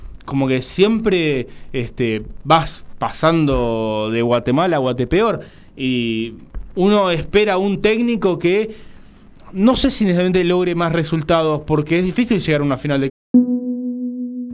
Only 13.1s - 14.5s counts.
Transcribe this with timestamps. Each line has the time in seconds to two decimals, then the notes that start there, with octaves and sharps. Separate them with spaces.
13.34 B3